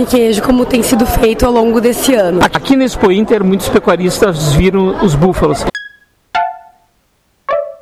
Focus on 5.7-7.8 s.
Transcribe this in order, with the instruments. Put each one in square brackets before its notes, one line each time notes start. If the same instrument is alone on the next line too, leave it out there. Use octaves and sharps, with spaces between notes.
[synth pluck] G#6
F5 F#5 A5
C#5 D5 E5